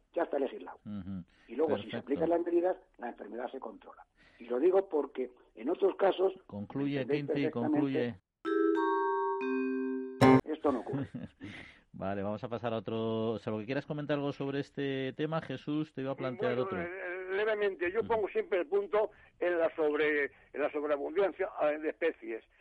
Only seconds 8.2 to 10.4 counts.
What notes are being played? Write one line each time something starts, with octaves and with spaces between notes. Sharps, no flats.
E4 G4 G#4
G4 A#5 C#6
C4 G4
C#2 C3 A4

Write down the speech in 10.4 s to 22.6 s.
Esto no ocurre. vale, vamos a pasar a otro... O sea, lo que quieras comentar algo sobre este tema, Jesús, te iba a plantear otro. Eh, levemente, yo pongo siempre el punto en la, sobre, en la sobreabundancia de especies.